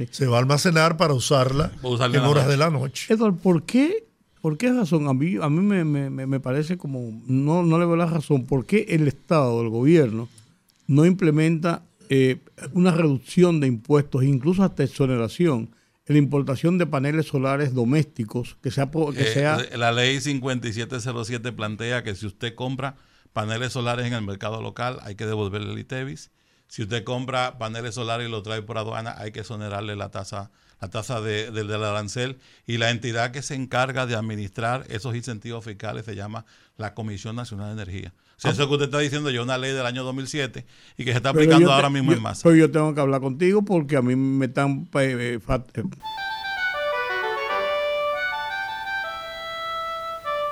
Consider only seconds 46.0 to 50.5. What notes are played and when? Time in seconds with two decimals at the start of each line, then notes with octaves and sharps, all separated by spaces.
46.05 A5
46.17 G5
46.31 A5
46.44 G5
46.57 F#5
46.74 D5
46.93 B4
47.10 F#4
47.23 A4
47.37 C#5
47.49 G4 B4 D5
48.16 F#5
48.33 A5
48.51 G5
48.68 A5
48.85 G5
49.04 E5
50.26 D5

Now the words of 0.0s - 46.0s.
Se va a almacenar para usarla en horas noche. de la noche. Edward, ¿por qué, por qué razón? A mí, a mí me, me- me- me parece como, no, no le veo la razón, ¿por qué el Estado, el gobierno, no implementa eh, una reducción de impuestos, incluso hasta exoneración, en la importación de paneles solares domésticos, que sea... Que Eh, sea La ley 5707 plantea que si usted compra paneles solares en el mercado local, hay que devolverle el ITEVIS. Si usted compra paneles solares y lo trae por aduana, hay que exonerarle la tasa la tasa de, de- del arancel y la entidad que se encarga de administrar esos incentivos fiscales se llama la Comisión Nacional de Energía. Sea, eso que usted está diciendo yo una ley del año 2007 y que se está aplicando te- ahora mismo yo- en masa. Pero yo tengo que hablar contigo porque a mí me están eh, fa- eh,